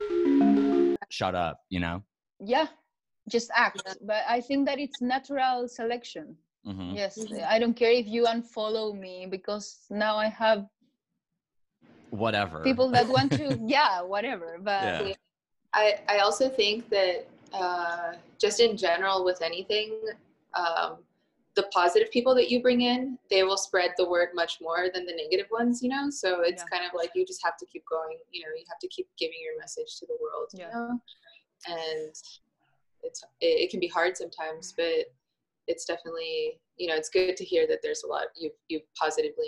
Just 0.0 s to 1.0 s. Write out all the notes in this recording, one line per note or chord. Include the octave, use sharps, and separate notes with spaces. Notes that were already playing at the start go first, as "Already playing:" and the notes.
Already playing: G#4
F4
C#4
G#3
G#4
F4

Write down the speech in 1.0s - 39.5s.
Shut up. You know. yeah, just act. But I think that it's natural selection. hmm Yes, Mhm. I don't care if you unfollow me because now I have Whatever. people that want to. yeah, whatever. But Yeah. I, I also think that uh, just in general with anything, um, the positive people that you bring in, they will spread the word much more than the negative ones, you know? So it's Yeah. kind of like you just have to keep going, you know, you have to keep giving your message to the world, Yeah. you know? And it's, it, it can be hard sometimes, but it's definitely, you know, it's good to hear that there's a lot, you've, you've positively